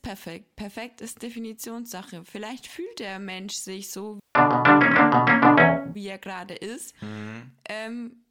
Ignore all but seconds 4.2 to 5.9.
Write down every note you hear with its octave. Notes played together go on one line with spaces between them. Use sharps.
B2 D3 D4
B2
D3 G3 D4
A#3 C#4
C#4
D3 A#3 D4
B2
A#3 C#4
B2 D3 D4
E2 C#4